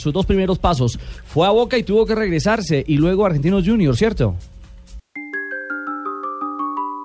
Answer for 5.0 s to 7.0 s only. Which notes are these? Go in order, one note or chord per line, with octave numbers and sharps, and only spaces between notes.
D4 C7
G4 G#6
C5 G6
D4 F6
D4 E6
G4 D#6
C5 D6
D4 D#6
D4 C#6
G4 B5